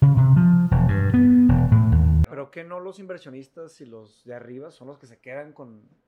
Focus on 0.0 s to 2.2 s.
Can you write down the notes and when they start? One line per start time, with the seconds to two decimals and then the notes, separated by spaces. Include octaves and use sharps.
0.02 C#3
0.17 C3
0.37 F3
0.71 E1
0.88 G2
1.14 B3
1.49 E1
1.72 A2
1.92 D#2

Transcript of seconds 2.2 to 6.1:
¿no? pero que no los inversionistas y los de arriba son los que se quedan con,